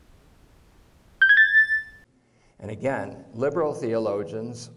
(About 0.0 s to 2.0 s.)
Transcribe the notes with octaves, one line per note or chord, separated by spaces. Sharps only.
G6
G#6
A6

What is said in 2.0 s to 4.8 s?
And again, liberal theologians